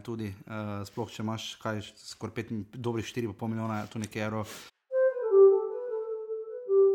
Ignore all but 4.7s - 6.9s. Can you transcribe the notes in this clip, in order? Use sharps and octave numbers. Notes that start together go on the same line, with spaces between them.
C5
B4
A4
G4
A4
B4
A4
A4
A4
B4
G4